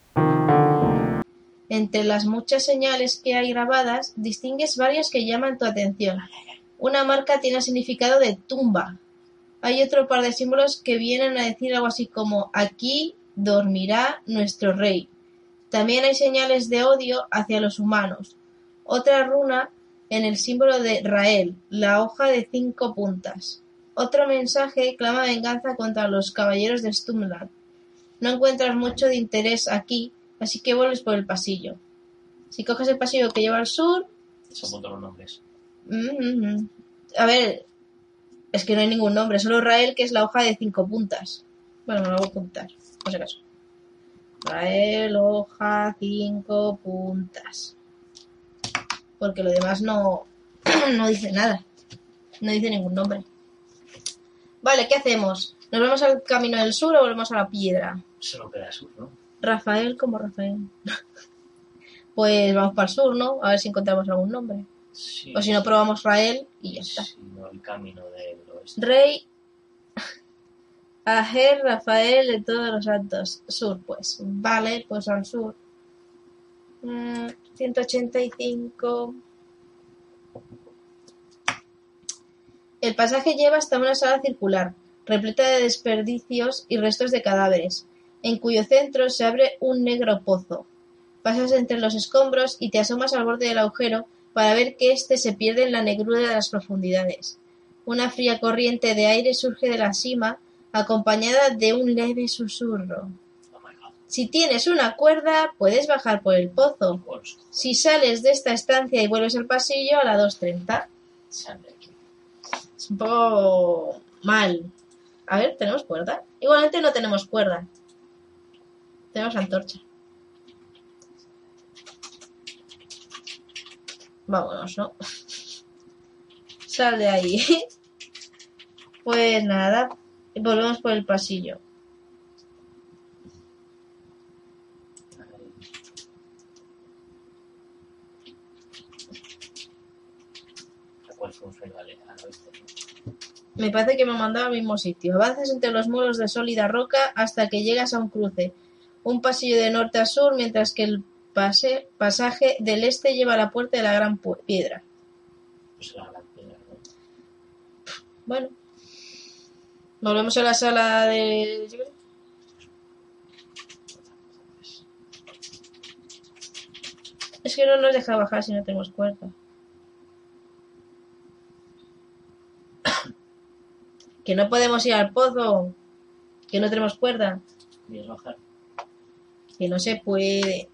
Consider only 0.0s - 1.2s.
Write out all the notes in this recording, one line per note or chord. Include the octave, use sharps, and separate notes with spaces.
C3 D#3 F3 C4
D3
D2 C3 F3 A#3 D#4